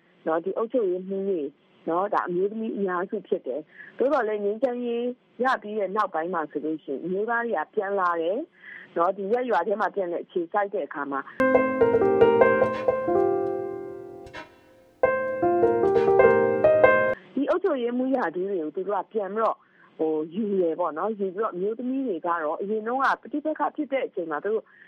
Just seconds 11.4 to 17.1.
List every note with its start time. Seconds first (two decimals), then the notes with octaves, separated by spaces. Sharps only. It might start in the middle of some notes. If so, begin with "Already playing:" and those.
Already playing: C4 C5
11.55 C5
11.81 A#4
11.93 A#4
12.01 G4
12.21 A#4
12.41 C5
12.62 C5
12.88 C5
13.08 F4
13.15 G4
15.03 C5
15.42 F4
15.63 A#4
15.83 G4
15.95 A#4
16.07 G4
16.19 C5
16.24 A#4
16.64 D#5
16.84 C5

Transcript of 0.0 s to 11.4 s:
နော်ဒီအုပ်ချုပ်ရေးမှုတွေနော်ဒါအမျိုးသမီးအများစုဖြစ်တယ်သို့တော်လည်းငင်းချမ်းရေးရပြီးတဲ့နောက်ပိုင်းမှာဆိုလို့ရှိရင်အမျိုးသားတွေကပြန်လာတယ်နော်ဒီရက်ရွာထဲမှာပြန်တဲ့အခြေစိုက်တဲ့အခါမှာ